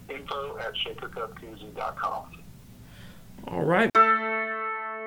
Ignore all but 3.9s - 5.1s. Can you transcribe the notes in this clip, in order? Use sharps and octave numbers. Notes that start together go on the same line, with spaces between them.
A3 A4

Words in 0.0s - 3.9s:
Info at shakercupkoozie.com. All right.